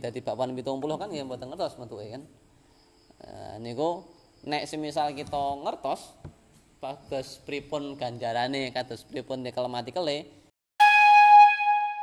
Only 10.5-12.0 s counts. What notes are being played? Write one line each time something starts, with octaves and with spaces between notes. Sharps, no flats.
G#5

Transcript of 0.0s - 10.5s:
dadi bakwan 70 kan ya mboten ngertos metuke kan. Nah, niku nek semisal kita ngertos bagus pripun ganjarane kados pripun nikel matikele